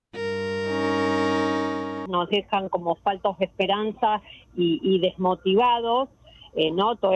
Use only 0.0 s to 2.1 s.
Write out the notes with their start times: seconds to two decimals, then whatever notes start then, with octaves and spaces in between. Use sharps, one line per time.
0.15 G2 A#4
0.69 C#4 D#4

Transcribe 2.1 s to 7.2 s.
nos dejan como faltos de esperanza y desmotivados eh, ¿no? Toda